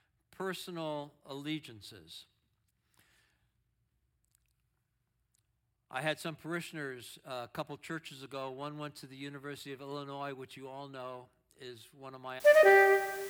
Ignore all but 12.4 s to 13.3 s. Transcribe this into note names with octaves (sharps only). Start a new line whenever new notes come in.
D5
D#5
G4